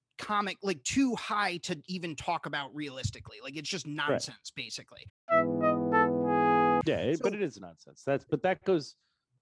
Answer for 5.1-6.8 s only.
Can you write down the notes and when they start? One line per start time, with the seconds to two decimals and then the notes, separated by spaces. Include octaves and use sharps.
5.30 G#2 E3 B3 E5
5.62 D#5
5.93 A4
6.24 G#4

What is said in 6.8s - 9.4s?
Yeah, it, but it is nonsense. That's but that goes